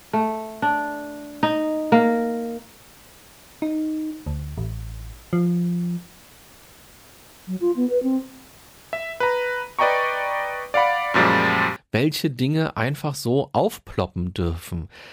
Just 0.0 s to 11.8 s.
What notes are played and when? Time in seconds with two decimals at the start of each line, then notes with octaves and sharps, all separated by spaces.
0.13 A3
0.62 D4
1.43 D#4
1.92 A#3
3.62 D#4
4.26 D2
4.58 A1
5.33 F3
7.47 F#3
7.61 F4
7.76 B3
7.90 B4
8.03 C4
8.93 E5
9.20 B4 A#5
9.79 B4 D5 D#5 G5 A#5 C#6
10.74 D5 F5 F#5 B5
11.14 F#2 A#2 F3 G3 G#3